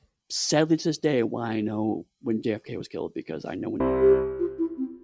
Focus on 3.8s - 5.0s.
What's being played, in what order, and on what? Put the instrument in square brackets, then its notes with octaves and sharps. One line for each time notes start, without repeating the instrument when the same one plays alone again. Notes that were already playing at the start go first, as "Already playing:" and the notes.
Already playing: [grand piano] C2 C3 G3 C4 E4
[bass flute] G4
F4
E4
C4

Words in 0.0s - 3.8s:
sadly to this day why I know when JFK was killed because I know when